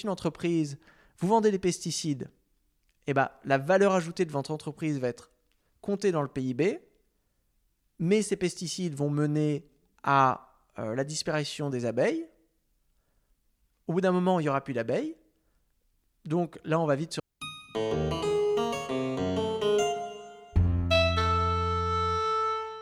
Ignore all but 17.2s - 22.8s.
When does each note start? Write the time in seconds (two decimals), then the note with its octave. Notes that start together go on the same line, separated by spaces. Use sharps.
17.42 D#6
17.75 A2
17.91 D#2
18.11 E3
18.23 G#4
18.57 A#3
18.73 C#5
18.89 C3
19.17 F#2
19.37 A3
19.62 G#3
19.79 F5
20.56 F2
20.91 E5
21.17 A4